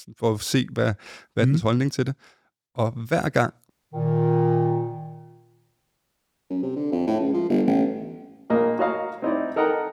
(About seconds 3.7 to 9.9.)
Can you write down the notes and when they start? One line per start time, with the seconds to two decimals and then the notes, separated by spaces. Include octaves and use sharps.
3.93 A#2 D#3
6.50 F#2
6.63 C3
6.76 D3
6.92 F2
7.07 A2
7.20 C#2
7.34 F3
7.49 G1
7.67 A1
8.50 A#1 A#3 D#5
8.79 F#4 C#5 D#5 F5 A#5
9.22 C4 D#4 E4 D5
9.56 A4 A#4 D#5 F#5 G5 A#5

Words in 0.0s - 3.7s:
for at se, hvad, hvad Mm. dens holdning til det. Og hver gang